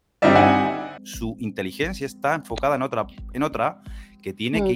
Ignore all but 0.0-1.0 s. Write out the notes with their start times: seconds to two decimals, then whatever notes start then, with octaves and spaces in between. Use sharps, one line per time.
0.22 G2 D3 G3 C4 D#4 D5 E5
0.35 F#5 G#5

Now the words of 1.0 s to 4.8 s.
Su inteligencia está enfocada en otra, en otra que tiene que mm.